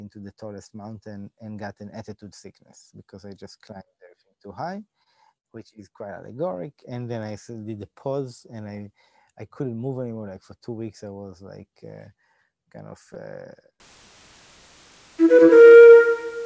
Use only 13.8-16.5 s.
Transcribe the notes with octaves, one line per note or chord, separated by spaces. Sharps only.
E4
B4
E4
A#4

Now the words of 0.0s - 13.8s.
into the tallest mountain and got an altitude sickness because I just climbed everything too high, which is quite allegoric. And then I did a pause and I, I couldn't move anymore. Like for two weeks, I was like uh, kind of uh,